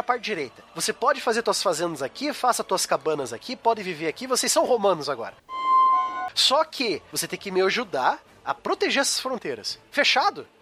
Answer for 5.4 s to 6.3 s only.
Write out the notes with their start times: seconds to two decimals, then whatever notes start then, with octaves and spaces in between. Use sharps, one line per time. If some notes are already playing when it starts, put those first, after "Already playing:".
5.51 C6
5.93 F#5